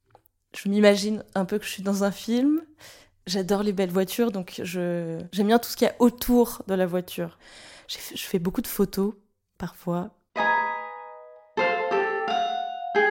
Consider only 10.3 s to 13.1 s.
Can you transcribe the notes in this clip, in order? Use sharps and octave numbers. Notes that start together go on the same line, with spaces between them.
B4 D#5 G#5 A#5
A4 C5 F5
G4 A4
F5 F#5
G#4 G5